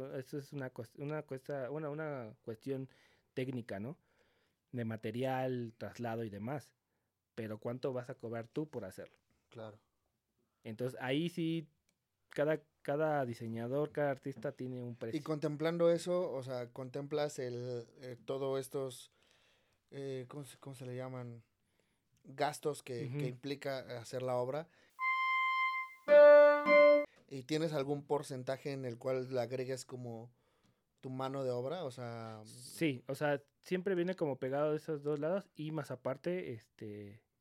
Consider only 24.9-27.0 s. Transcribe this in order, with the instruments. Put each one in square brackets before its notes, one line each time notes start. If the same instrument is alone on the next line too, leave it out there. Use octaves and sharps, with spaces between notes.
[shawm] C6
[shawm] D4 [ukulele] D5
[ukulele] D4 [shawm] C6